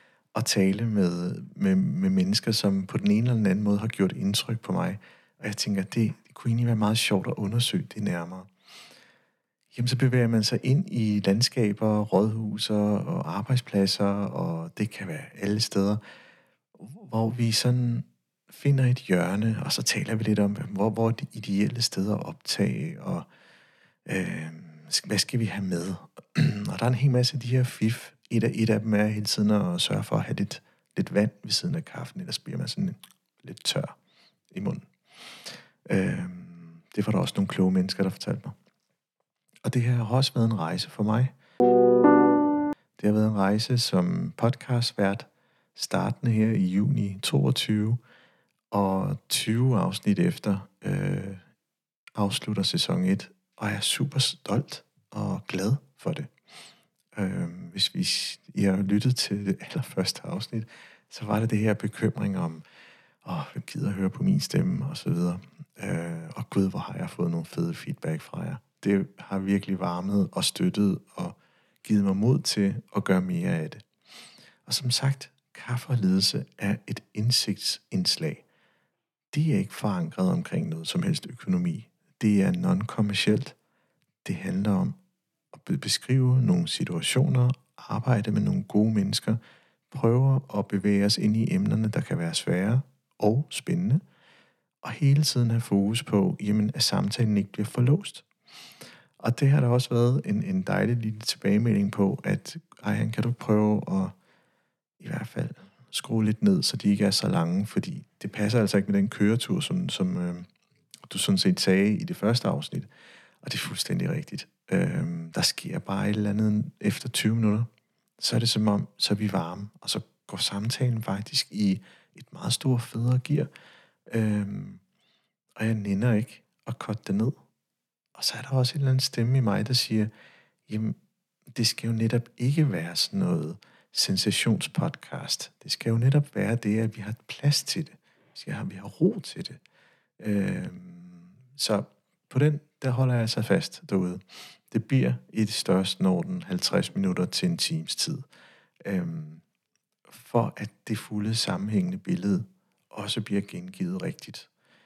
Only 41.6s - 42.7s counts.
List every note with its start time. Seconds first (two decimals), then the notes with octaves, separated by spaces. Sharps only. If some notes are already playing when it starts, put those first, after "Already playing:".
Already playing: B2 G3 B3
42.04 D4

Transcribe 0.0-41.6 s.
og tale med, med, med mennesker, som på den ene eller den anden måde har gjort indtryk på mig. Og jeg tænker, det, det kunne egentlig være meget sjovt at undersøge det nærmere. Jamen, så bevæger man sig ind i landskaber, rådhuser og arbejdspladser, og det kan være alle steder, hvor vi sådan finder et hjørne, og så taler vi lidt om, hvor, hvor er de ideelle steder at optage, og øh, hvad skal vi have med? og der er en hel masse af de her fif. Et af, et af dem er hele tiden at sørge for at have lidt, lidt vand ved siden af kaffen, ellers bliver man sådan lidt tør i munden. Øh, det var der også nogle kloge mennesker, der fortalte mig. Og det her har også været en rejse for mig.